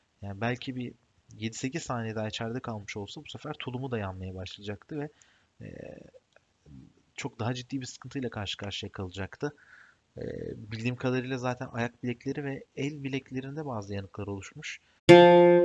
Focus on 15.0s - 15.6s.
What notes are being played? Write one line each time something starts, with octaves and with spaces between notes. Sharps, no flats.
F3